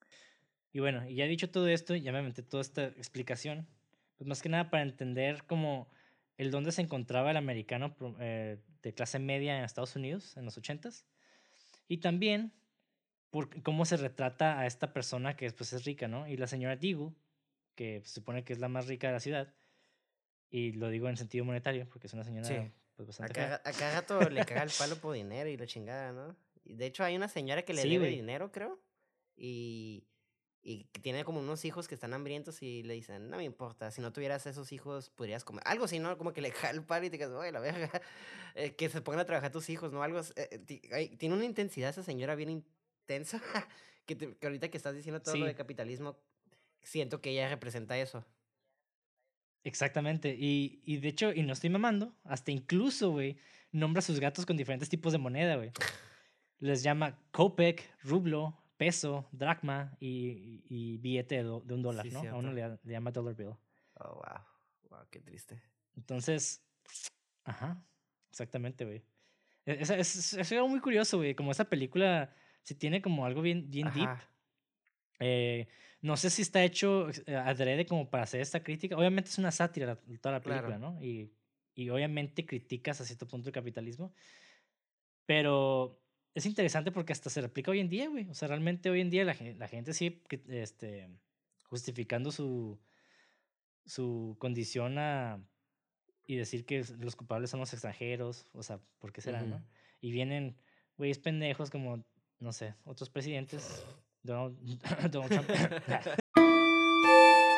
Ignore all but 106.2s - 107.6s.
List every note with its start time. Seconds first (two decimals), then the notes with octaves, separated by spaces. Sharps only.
106.37 E4 D6
107.03 C5 A5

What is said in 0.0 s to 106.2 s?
Y bueno, y ya dicho todo esto, ya me aventé toda esta explicación, pues más que nada para entender cómo el dónde se encontraba el americano eh, de clase media en Estados Unidos en los ochentas y también por cómo se retrata a esta persona que pues es rica, ¿no? Y la señora Digu, que se supone que es la más rica de la ciudad, y lo digo en sentido monetario porque es una señora Sí. Pues, bastante A fea. cada, a cada rato le caga el palo por dinero y la chingada, ¿no? De hecho hay una señora que le Sí, debe dinero, creo. Y, y tiene como unos hijos que están hambrientos y le dicen, no me importa, si no tuvieras esos hijos podrías comer. Algo así, ¿no? Como que le caga el palo y te quedas, oye, la verga. Eh, que se pongan a trabajar tus hijos, ¿no? Algo, eh, eh, tiene una intensidad esa señora bien intensa que, te- que ahorita que estás diciendo todo lo de capitalismo, siento que ella representa eso. Exactamente. Y, y de hecho, y no estoy mamando, hasta incluso, güey, nombra a sus gatos con diferentes tipos de moneda, güey. Les llama Kopek, rublo, peso, dracma y, y- billete de, un dólar, Sí, ¿no? A uno le, le llama dollar bill. Oh, wow. Wow, qué triste. Entonces, ajá, exactamente, güey. E- Es, es, es algo muy curioso, güey. Como esa película, si tiene como algo bien, bien deep. Eh, no sé si está hecho eh, adrede como para hacer esta crítica. Obviamente es una sátira toda la película, Claro. ¿no? Y, y obviamente criticas a cierto punto el capitalismo. Pero es interesante porque hasta se replica hoy en día, güey. O sea, realmente hoy en día la, gen- la gente sigue este, justificando su, su condición a, y decir que los culpables son los extranjeros. O sea, ¿por qué será, no? Y vienen güeyes pendejos como, no sé, otros presidentes, Donald, Donald Trump,